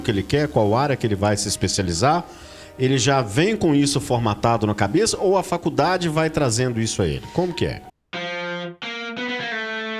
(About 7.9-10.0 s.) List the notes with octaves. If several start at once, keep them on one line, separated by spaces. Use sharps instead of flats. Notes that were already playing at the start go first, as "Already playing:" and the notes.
F3
A#3
B3
B3
A#3
A3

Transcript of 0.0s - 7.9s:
que ele quer, qual área que ele vai se especializar, ele já vem com isso formatado na cabeça ou a faculdade vai trazendo isso a ele? Como que é?